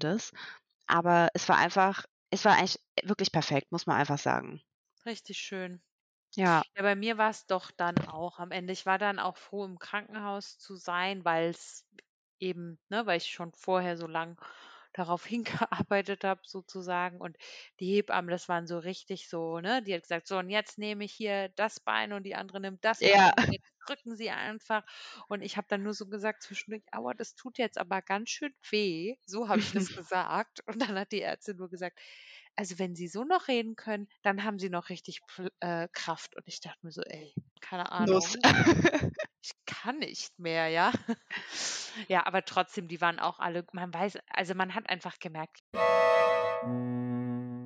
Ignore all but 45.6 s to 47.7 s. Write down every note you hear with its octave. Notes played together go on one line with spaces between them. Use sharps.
B4 C#5 D#5 E5 A5
B2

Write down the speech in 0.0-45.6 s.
das? Aber es war einfach, es war eigentlich wirklich perfekt, muss man einfach sagen. Richtig schön. Ja. Ja, bei mir war es doch dann auch am Ende. Ich war dann auch froh, im Krankenhaus zu sein, weil es eben, ne, weil ich schon vorher so lang darauf hingearbeitet habe sozusagen und die Hebamme, das waren so richtig so, ne, die hat gesagt: „So und jetzt nehme ich hier das Bein und die andere nimmt das Ja. Bein und jetzt drücken Sie einfach.“ Und ich habe dann nur so gesagt zwischendurch: „Aua, das tut jetzt aber ganz schön weh.“ So habe ich das gesagt und dann hat die Ärztin nur gesagt: „Also, wenn Sie so noch reden können, dann haben Sie noch richtig äh, Kraft.“ Und ich dachte mir so: „Ey, keine Ahnung, ich kann nicht mehr“, ja? Ja, aber trotzdem, die waren auch alle man weiß also, man hat einfach gemerkt,